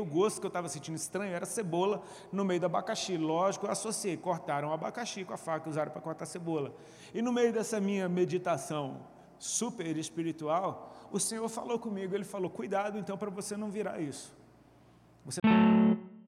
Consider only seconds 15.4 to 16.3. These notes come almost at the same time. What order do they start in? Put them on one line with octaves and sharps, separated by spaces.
A3 A4 F#3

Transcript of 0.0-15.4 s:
o gosto que eu estava sentindo estranho era cebola no meio do abacaxi. Lógico, eu associei, cortaram o abacaxi com a faca que usaram para cortar a cebola. E no meio dessa minha meditação super espiritual, o Senhor falou comigo, Ele falou, cuidado então para você não virar isso. Você